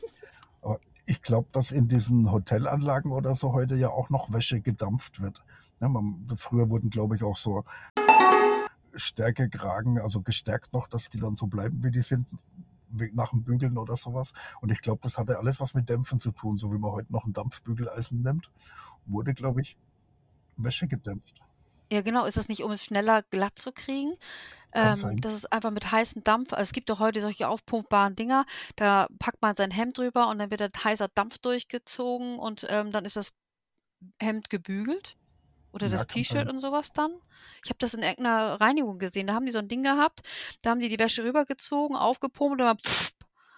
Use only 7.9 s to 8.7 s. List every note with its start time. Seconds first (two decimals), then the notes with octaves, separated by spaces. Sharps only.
7.97 G#4
8.08 A5
8.20 F#4
8.32 G#4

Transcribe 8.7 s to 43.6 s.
Stärkekragen, also gestärkt noch, dass die dann so bleiben, wie die sind, nach dem Bügeln oder sowas. Und ich glaube, das hatte alles was mit Dämpfen zu tun, so wie man heute noch ein Dampfbügeleisen nimmt, wurde, glaube ich, Wäsche gedämpft. Ja, genau. Ist es nicht, um es schneller glatt zu kriegen? Ähm, das ist einfach mit heißem Dampf. Also es gibt doch heute solche aufpumpbaren Dinger. Da packt man sein Hemd drüber und dann wird ein heißer Dampf durchgezogen und ähm, dann ist das Hemd gebügelt. Oder ja, das T-Shirt und sowas dann. Ich habe das in irgendeiner Reinigung gesehen. Da haben die so ein Ding gehabt. Da haben die die Wäsche rübergezogen, aufgepumpt und dann pff,